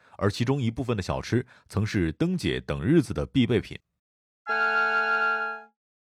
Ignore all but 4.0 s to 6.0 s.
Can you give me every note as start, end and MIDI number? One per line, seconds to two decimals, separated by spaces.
4.48 5.63 57
4.48 5.63 78
4.48 5.63 80
4.48 5.63 89